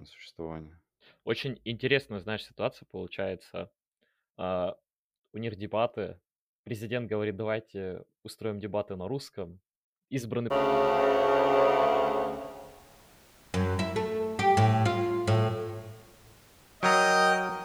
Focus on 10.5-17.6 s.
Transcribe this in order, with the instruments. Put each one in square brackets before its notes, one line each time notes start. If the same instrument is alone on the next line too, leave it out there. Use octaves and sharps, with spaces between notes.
[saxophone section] D2 C#3
[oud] F#2
E4
A3
G4
A2
F4
A2
[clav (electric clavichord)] F#3 A#5 [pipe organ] A#4 G5 [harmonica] D#5